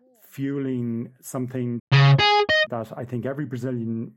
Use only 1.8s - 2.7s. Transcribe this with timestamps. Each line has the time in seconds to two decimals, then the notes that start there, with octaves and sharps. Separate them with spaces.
1.92 C#3
2.19 G#4
2.50 D#5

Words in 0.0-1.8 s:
fueling something